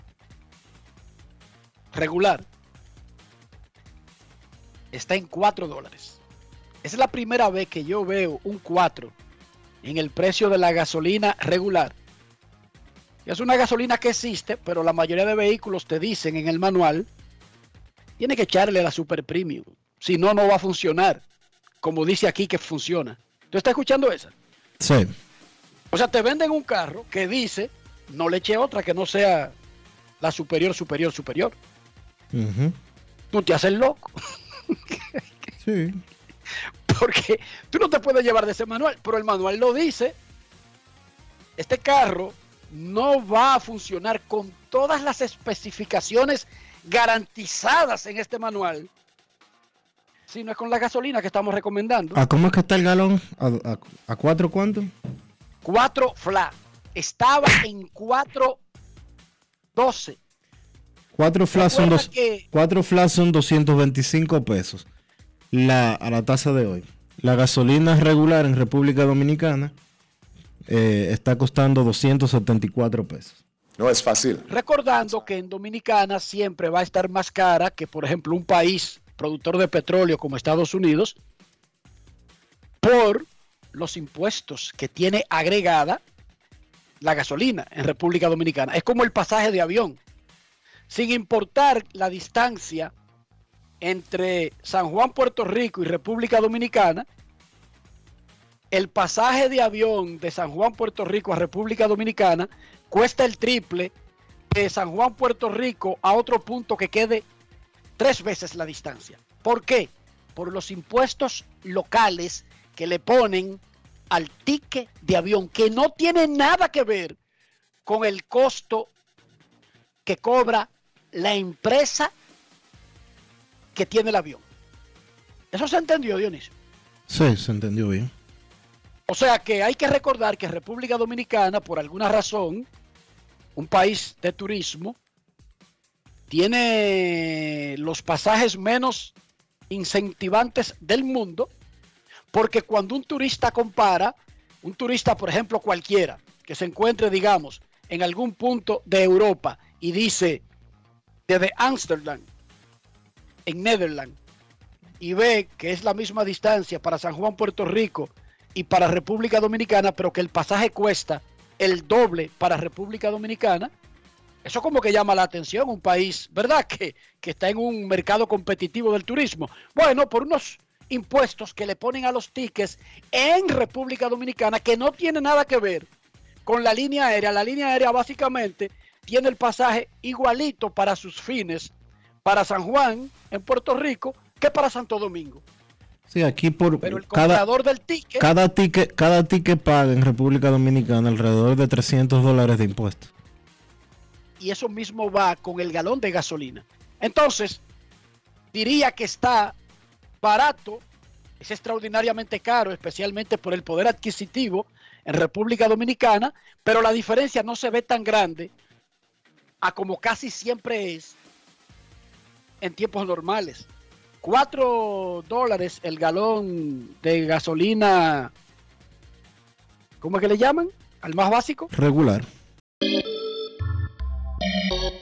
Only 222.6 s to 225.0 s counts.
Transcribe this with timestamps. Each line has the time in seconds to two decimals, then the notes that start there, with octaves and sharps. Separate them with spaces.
222.81 G#3 C4 D#4 G4 C#5 D5
223.05 A4
223.59 F2 A2
224.00 C2
224.41 F#3 G3 D#5 F5
224.71 F#1 F#4 C#5 G5 A#5